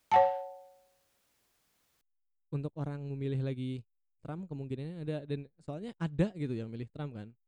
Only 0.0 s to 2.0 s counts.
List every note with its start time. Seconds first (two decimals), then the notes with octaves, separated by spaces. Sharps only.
0.12 C#5 F#5 A5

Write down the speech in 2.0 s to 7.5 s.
untuk orang memilih lagi Trump kemungkinannya ada dan soalnya ada gitu yang milih Trump kan.